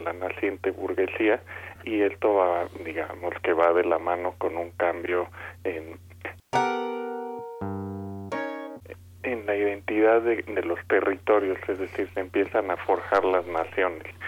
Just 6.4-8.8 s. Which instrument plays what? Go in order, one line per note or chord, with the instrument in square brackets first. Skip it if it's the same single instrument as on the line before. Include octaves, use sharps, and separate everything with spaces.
[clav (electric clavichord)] B3 G4 A4 [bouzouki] A#4 F#5
[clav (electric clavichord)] G2
[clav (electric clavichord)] C#4 D#4 A#4 [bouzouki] C#5